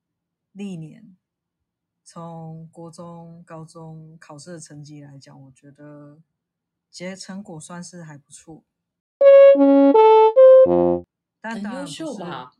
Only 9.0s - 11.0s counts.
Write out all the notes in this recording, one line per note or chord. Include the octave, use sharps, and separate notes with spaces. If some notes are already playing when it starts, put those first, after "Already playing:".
C#5
C#4
A4
C5
F2